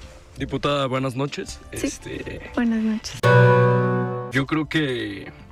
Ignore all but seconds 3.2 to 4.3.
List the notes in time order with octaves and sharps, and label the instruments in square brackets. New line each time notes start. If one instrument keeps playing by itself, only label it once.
[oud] B2 F#3 G3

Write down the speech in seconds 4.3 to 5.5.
Yo creo que